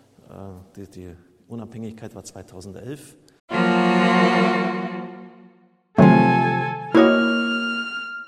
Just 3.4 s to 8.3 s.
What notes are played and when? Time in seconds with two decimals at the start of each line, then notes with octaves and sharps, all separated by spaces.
3.51 F3 F#3 A#3 F4 F#4
5.98 C3 D#3 F3 F#3 A3 A4 G#5
6.95 A#3 E4 F#4 C#5 D#5 F6